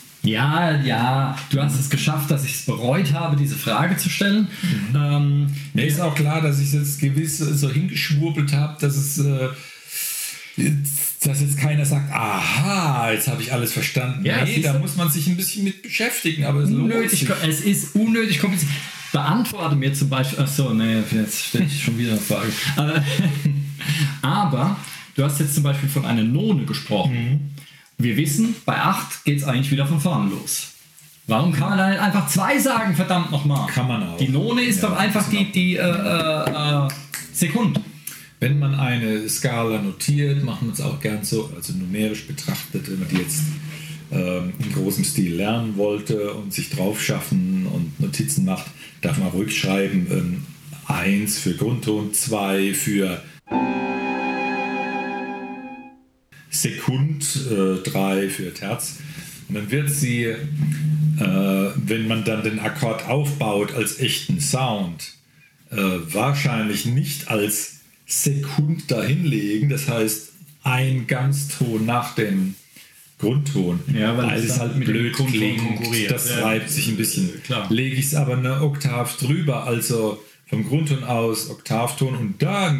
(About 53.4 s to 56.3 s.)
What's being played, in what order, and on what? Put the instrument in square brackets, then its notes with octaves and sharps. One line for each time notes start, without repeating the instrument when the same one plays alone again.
[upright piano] C2 B2 A5 [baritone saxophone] G3 [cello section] C4 [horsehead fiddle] G#5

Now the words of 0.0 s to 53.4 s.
Ja, ja, du hast es geschafft, dass ich es bereut habe, diese Frage zu stellen. Mhm. Ähm, Mir ist auch klar, dass ich es jetzt gewiss so hingeschwurbelt habe, dass es äh, dass jetzt keiner sagt, aha, jetzt habe ich alles verstanden. Ja, nee, da muss man sich ein bisschen mit beschäftigen, aber es unnötig, es ist unnötig kompliziert. Beantworte mir zum Beispiel, achso, nee, jetzt stelle ich schon wieder eine Frage. Aber du hast jetzt zum Beispiel von einer None gesprochen. Mhm. Wir wissen, bei 8 geht es eigentlich wieder von vorne los. Warum kann man da nicht einfach zwei sagen, verdammt nochmal? Kann man auch. Die None ist ja, doch einfach die, die äh, äh, äh Sekunde. Wenn man eine Skala notiert, macht man es auch gern so, also numerisch betrachtet, wenn man die jetzt ähm, in großem Stil lernen wollte und sich drauf schaffen und Notizen macht, darf man ruhig schreiben, ähm, 1 für Grundton, 2 für